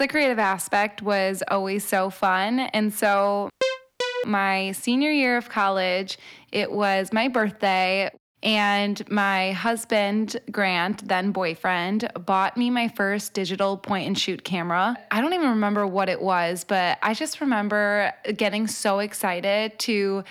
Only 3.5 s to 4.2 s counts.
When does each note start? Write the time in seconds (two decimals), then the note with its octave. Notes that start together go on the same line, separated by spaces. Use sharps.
3.61 C5
4.00 B4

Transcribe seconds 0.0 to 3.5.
the creative aspect was always so fun. And so,